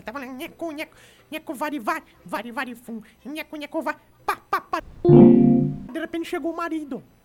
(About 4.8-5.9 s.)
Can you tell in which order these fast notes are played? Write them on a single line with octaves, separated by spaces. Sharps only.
F4 D3 A#3 C4 G3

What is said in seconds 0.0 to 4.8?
Tava lá, nheco, nheco, nheco, vari, vari, vari, vari, fum, nheco, nheco, vari, pá, pá, pá.